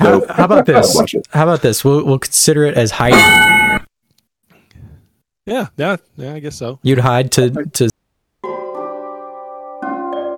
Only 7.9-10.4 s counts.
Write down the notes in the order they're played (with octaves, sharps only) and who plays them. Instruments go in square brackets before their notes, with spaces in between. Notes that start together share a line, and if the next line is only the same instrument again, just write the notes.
[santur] G3 C5 B5 [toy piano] F#4
[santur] D4 G4
[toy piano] C#4 [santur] F4
[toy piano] D5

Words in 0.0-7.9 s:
How, dope. how about this? I'd watch it. How about this? We'll, we'll consider it as hiding. yeah, yeah, yeah. I guess so. You'd hide to, to